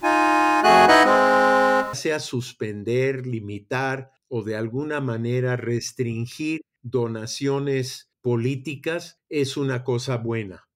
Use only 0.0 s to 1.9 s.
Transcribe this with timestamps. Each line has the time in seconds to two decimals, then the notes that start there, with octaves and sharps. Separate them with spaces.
0.03 D#4 F4 G#5
0.64 F2 A3 F#4 G#4 G#5 F#6
0.88 D#4 E4 B4 D#5 F#5 F#6
1.04 G#3 C4